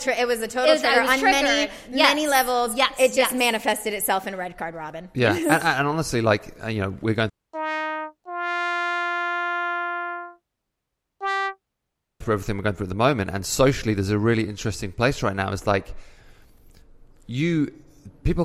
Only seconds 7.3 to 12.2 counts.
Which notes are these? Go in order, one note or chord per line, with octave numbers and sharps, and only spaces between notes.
D#4
F4
G4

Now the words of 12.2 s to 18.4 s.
through everything we're going through at the moment, and socially, there's a really interesting place right now. It's like you, people